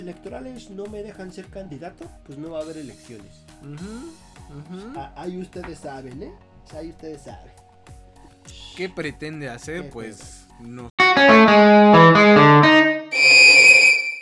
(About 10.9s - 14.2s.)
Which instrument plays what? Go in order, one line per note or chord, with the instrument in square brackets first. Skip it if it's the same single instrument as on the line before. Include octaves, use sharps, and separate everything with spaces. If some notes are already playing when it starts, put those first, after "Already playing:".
[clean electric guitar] F#4
C#4
A3
G#3
E3
G#3
D3
D#4
[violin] D7 D#7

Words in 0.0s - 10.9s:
electorales no me dejan ser candidato, pues no va a haber elecciones. Ujú. Ah, ahí ustedes saben, ¿eh? Ahí ustedes saben. ¿Qué pretende hacer? ¿Qué Pues no